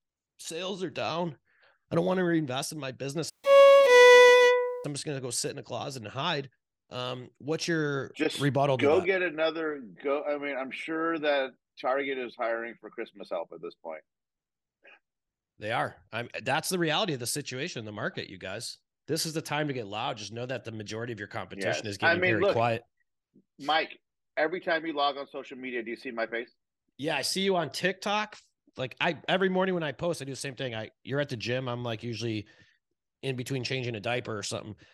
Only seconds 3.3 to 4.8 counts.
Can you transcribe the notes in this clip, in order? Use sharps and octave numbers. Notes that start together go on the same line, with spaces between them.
C#5
B4